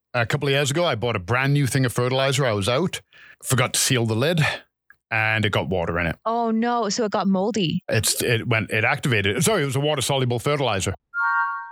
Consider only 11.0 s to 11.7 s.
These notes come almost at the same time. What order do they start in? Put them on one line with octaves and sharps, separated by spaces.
F6 C#6 A#5 G6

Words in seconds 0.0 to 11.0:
A couple of years ago, I bought a brand new thing of fertilizer. I was out, forgot to seal the lid and it got water in it. Oh no! So it got moldy. It's it went it activated. Sorry, it was a water soluble fertilizer.